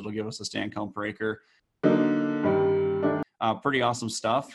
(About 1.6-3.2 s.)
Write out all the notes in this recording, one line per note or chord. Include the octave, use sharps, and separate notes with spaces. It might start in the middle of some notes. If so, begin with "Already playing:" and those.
D3 F#3 A#3 D#4
G2 D#3 G3
D#3 A3 D4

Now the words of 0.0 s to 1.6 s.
It'll give us a stand count per acre.